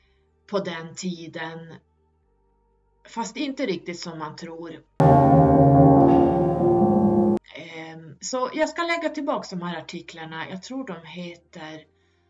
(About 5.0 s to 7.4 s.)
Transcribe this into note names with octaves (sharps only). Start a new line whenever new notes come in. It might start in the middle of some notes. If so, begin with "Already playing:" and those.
Already playing: D#2 C#3
D#2
D#2
C#3
D#2
A#1
A#1
F3
A#1
G#2
G#2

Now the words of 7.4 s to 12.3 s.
Ehm, så jag ska lägga tillbaka de här artiklarna. Jag tror de heter